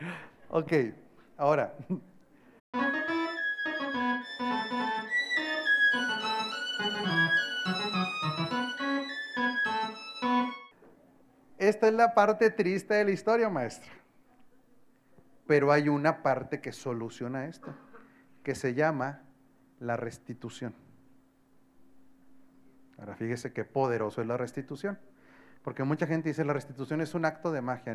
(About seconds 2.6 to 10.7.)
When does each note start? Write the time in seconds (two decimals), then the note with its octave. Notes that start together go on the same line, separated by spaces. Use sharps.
2.74 B3
2.79 C#4 G#6
2.94 D#4
3.08 E4 A6
3.37 G#6
3.66 D#4
3.80 C#4
3.94 B3
4.22 A6
4.39 B3
4.51 A3 A6
4.71 B3
4.80 A3
5.09 B6
5.36 D#4 A6
5.65 G#6
5.93 B3 F#6
6.09 A3
6.22 A3 E6
6.51 F#6
6.79 G#3
6.94 G#3
7.03 F#3
7.08 E3 G#6
7.37 F#6
7.66 F#3 E6
7.79 G#3
7.93 F#3 D#6
8.22 D#3 E6
8.37 E3
8.50 B3 F#6
8.80 C#4 B6
9.09 A6
9.37 B3 G#6
9.65 A3 E6
9.94 E6
10.22 B3 C#6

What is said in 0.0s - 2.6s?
Ok, ahora,